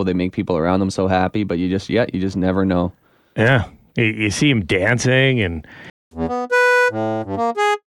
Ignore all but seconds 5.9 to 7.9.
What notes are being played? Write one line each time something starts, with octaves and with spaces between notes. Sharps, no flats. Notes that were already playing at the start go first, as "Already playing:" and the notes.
E2
B3
B4
A2
G2
A#3
G#4